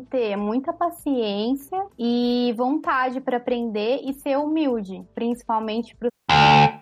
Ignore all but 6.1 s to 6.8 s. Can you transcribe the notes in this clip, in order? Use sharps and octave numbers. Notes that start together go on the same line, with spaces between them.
D2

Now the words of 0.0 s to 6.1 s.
que ter muita paciência e vontade para aprender e ser humilde, principalmente para o